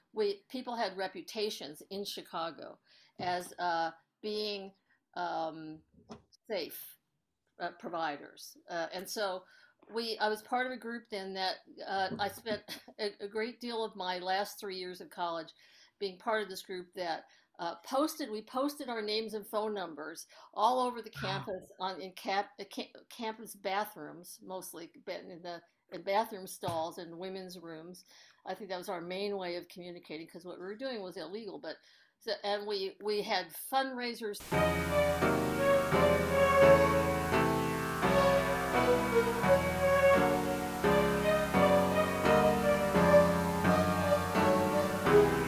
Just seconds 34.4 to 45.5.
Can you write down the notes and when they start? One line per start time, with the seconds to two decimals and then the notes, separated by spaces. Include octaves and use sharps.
34.51 E2 C#3 F3 D#5
34.87 D5
35.22 C3 D#3 F#3 A#3
35.57 C#5
35.92 E2 C3 F3 G#3 C4 D5
36.27 C#5
36.62 E2 C#3 E3 A3
37.32 C3 E3 A3
38.02 C2 C3 F3 C#5
38.73 C2 B2 G3 B3 E4 B4
39.07 A#4
39.42 E2 B2 F#3 C#5
39.78 C#5
40.13 D3 F#3 A#3
40.83 C#2 C#3 F3 G#3 D5
41.18 D#5
41.54 F#2 C#3 F#3 B3 D5
41.89 D#5
42.23 D2 D3 G3 A#3 D#5
42.60 D5
42.94 F2 C#3 F3 G#3 D5
43.64 F#2 D3 F3 D#5
44.00 D5
44.35 G2 D#3 F#3 A3 C#5
44.69 D5
45.05 C#2 C3 E3 G#3 B3 G#4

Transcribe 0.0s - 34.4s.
we people had reputations in Chicago as uh, being um, safe uh, providers, uh, and so we. I was part of a group then that uh, I spent a, a great deal of my last three years of college being part of this group that uh, posted we posted our names and phone numbers all over the campus on in cap, uh, campus bathrooms mostly in the in bathroom stalls and women's rooms. I think that was our main way of communicating because what we were doing was illegal but so, and we we had fundraisers.